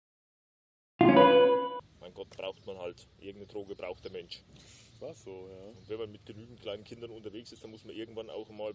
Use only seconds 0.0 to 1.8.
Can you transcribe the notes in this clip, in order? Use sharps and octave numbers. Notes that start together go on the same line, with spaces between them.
F4
C#4
B4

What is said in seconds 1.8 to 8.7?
mein Gott, braucht man halt, irgendeine Droge braucht der Mensch. War so, ja. Und wenn man mit genügend kleinen Kindern unterwegs ist, dann muss man irgendwann auch mal,